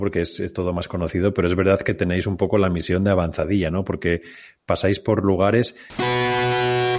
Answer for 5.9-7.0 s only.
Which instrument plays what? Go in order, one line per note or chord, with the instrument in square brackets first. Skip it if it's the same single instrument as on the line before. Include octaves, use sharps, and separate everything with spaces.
[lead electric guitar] F#4 B4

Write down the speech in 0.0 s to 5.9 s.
Porque es, es, todo más conocido, pero es verdad que tenéis un poco la misión de avanzadilla, ¿no? Porque pasáis por lugares